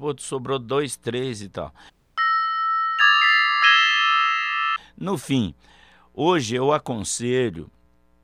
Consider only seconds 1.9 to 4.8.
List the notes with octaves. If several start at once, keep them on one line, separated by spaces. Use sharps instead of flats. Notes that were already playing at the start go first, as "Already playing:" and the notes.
E6 A#6
D6 D#6 G#6 A6 F7
A6 B6 C7
E6 G#6 A#6 D#7 E7 G7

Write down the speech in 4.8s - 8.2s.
No fim, hoje eu aconselho